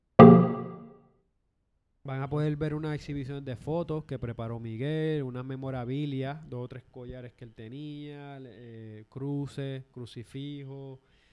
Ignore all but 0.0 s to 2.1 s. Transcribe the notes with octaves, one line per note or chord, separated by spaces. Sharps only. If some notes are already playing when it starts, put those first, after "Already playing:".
B2 D3 F3 A#3 G4 G#4